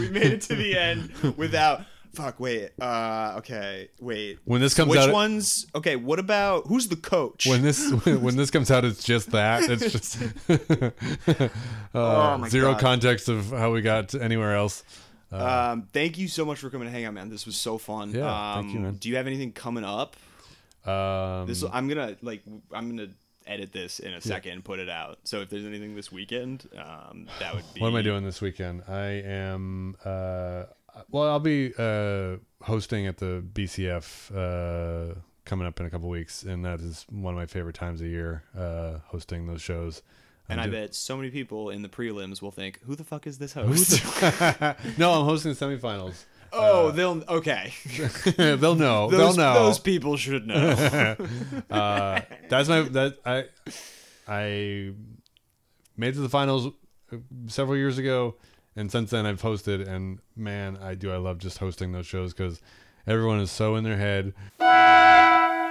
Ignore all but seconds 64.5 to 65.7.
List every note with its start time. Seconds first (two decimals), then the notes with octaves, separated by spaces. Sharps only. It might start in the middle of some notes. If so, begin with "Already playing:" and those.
64.62 E4 F#5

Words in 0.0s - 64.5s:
we made it to the end without. Fuck. Wait. Uh. Okay. Wait. When this comes Which out, ones? Okay. What about who's the coach? when this when this comes out, it's just that. It's just uh, Oh zero God. context of how we got to anywhere else. um. Thank you so much for coming to hang out, man. This was so fun. Yeah, Um, thank you, man. Do you have anything coming up? Um, This. I'm gonna like. I'm gonna edit this in a second and put it out. So if there's anything this weekend, um, that would be. What am I doing this weekend? I am. Uh, well, I'll be uh, hosting at the BCF uh, coming up in a couple weeks, and that is one of my favorite times of year. Uh, hosting those shows. And I bet so many people in the prelims will think, "Who the fuck is this host?" no, I'm hosting the semifinals. oh, they'll okay. They'll know. Those, They'll know. those people should know. uh, that's my that I I made to the finals uh, several years ago, and since then I've hosted. And man, I do I love just hosting those shows because everyone is so in their head